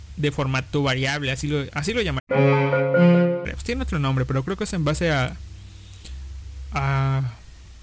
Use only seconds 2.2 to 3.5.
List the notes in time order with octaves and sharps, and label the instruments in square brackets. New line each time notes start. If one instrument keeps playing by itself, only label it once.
[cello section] C#3 [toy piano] C5
[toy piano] A5
C5
[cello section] F3 [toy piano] C5
[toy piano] C5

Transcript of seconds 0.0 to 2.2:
de formato variable así lo así lo